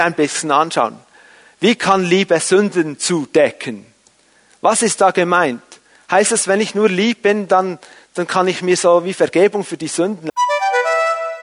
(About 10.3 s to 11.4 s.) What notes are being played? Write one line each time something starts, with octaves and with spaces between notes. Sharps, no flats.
B5
D5
G5
B4
E5